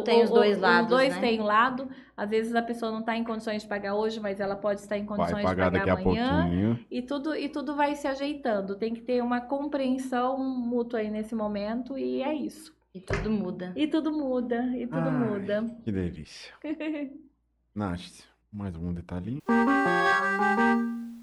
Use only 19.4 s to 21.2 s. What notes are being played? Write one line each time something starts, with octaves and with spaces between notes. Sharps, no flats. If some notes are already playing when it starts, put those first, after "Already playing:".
A#3 G4
C#4 G4
F3 C#5
G4
G3
G4
G#3 G4
A#3 G4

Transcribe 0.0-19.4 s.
tem os dois o- lados, Os dois né? têm um lado. Às vezes a pessoa não está em condições de pagar hoje, mas ela pode estar em condições de pagar pagar daqui a amanhã. pouquinho. E tudo, e tudo vai se ajeitando. Tem que ter uma compreensão mútua aí nesse momento e é isso. E tudo muda. E tudo muda, e tudo Ai. muda. Que delícia. Nath, mais um detalhinho?